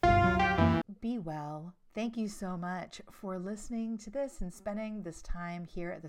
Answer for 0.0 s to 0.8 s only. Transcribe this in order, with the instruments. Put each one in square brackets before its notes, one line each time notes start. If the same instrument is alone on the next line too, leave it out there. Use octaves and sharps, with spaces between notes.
[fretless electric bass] F#1 B1 G2 [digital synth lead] F4
[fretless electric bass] D1 F#3
[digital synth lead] G4
[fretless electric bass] F#2 A#3 [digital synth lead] E3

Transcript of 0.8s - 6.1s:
be well. Thank you so much for listening to this and spending this time here at the